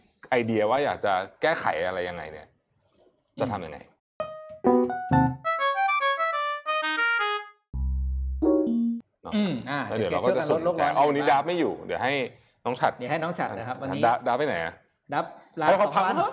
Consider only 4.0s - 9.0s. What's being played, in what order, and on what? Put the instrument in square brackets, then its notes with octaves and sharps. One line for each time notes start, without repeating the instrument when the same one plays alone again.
[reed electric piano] D#5
B3 F#4 G4
F#5
D#2 C3 C4 F#5 A5
[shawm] E5
C#5
G5
D6
C#5
E5
D5
D#5
D#4
A#4
G#4
[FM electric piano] C2
D#4 E4 F#4 G4 A#4 C#5
A#3